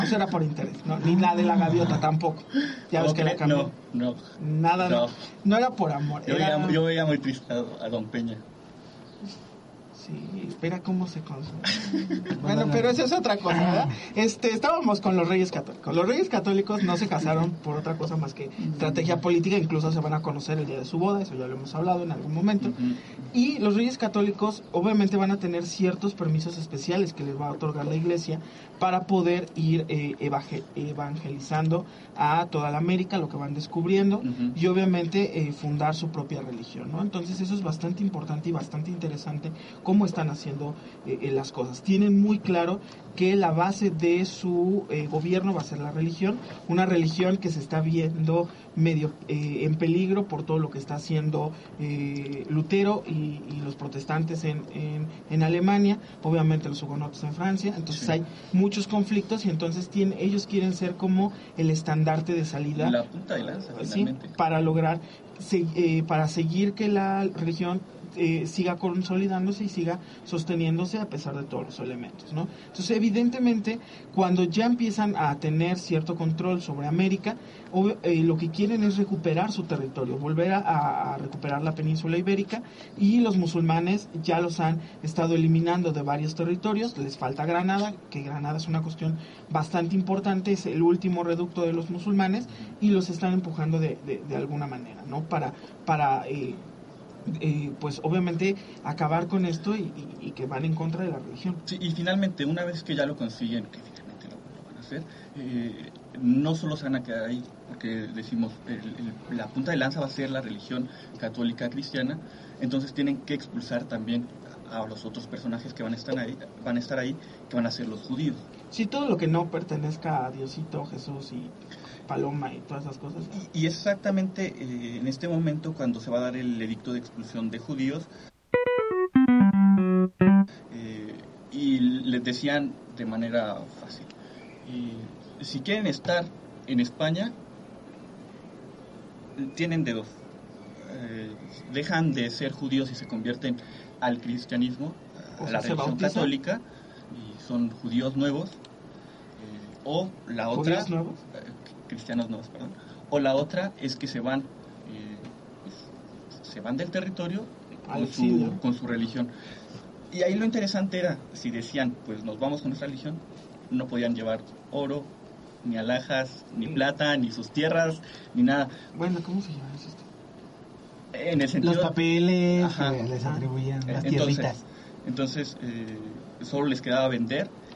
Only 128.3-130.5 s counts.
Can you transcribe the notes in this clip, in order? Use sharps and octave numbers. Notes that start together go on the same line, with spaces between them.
B4
B4
A4
F#4
C4
B3
G3
G3
F#3
F#3
G3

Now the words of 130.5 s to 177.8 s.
eh, y les decían de manera fácil, eh, si quieren estar en España, tienen de dos. Eh, dejan de ser judíos y se convierten al cristianismo, a sea, la religión católica, y son judíos nuevos, eh, o la otra... ¿Judíos nuevos? cristianos nuevos, perdón. O la otra es que se van, eh, pues, se van del territorio con su, con su religión. Y ahí lo interesante era, si decían, pues nos vamos con nuestra religión, no podían llevar oro, ni alhajas, ni plata, ni sus tierras, ni nada. Bueno, ¿cómo se llama eso? En el sentido... Los papeles Ajá. eh, les atribuían las entonces, tierritas. entonces eh, solo les quedaba vender